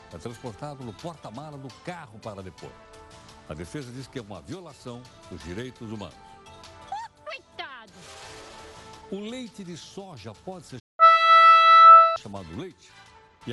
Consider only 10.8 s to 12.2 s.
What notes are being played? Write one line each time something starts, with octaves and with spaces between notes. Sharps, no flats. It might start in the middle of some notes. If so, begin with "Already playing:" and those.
E5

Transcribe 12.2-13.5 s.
chamado leite e